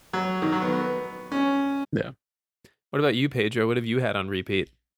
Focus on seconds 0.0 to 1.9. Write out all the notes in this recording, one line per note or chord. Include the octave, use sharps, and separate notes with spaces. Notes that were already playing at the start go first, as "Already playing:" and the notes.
F#3
D#3
F#3
B3
B3
C#4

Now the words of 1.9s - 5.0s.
Yeah. What about you, Pedro? What have you had on repeat?